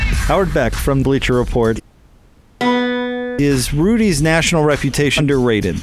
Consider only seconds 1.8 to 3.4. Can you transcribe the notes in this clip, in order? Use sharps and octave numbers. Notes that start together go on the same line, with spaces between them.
B3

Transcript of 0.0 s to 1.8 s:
Howard Beck from Bleacher Report.